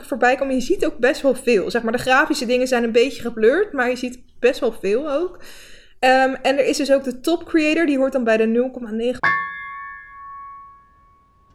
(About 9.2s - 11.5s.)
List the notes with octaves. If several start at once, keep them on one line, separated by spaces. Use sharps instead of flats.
C#6 G#6 A6 C7